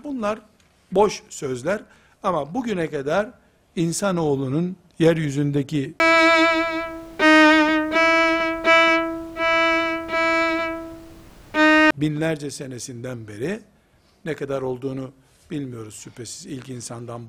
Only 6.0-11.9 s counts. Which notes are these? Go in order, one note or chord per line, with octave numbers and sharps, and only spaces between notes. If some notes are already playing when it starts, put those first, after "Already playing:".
Already playing: E4
D#4
E4
E4
E4
E4
D#4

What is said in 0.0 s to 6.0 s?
bunlar boş sözler ama bugüne kadar insanoğlunun yeryüzündeki